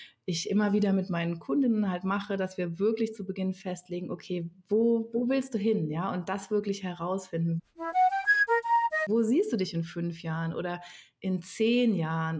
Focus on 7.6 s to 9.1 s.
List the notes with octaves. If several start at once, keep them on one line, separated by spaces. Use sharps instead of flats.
E4
F#5
G5
G#6
A#4
A#5
D#5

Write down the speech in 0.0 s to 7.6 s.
ich immer wieder mit meinen Kundinnen halt mache, dass wir wirklich zu Beginn festlegen, okay, wo, wo willst du hin? Ja, und das wirklich herausfinden.